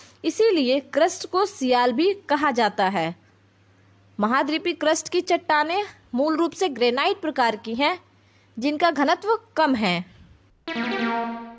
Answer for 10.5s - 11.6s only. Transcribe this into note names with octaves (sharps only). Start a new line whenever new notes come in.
E4
A#3
B3
G4
A#3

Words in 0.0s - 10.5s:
इसीलिए क्रस्ट को सियाल भी कहा जाता है। महाद्वीपी क्रस्ट की चट्टानें मूल रूप से ग्रेनाइट प्रकार की हैं, जिनका घनत्व कम है,